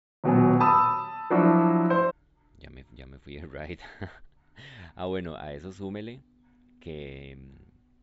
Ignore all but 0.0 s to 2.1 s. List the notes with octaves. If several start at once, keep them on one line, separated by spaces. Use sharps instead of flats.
D#1 B2 F#3 G#5
A5 B5 D#6 E6
F3 F#3 D4 E4 F#4
C5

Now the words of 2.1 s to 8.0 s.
ya, me, ya me fui de ride. ah, bueno, a eso súmele que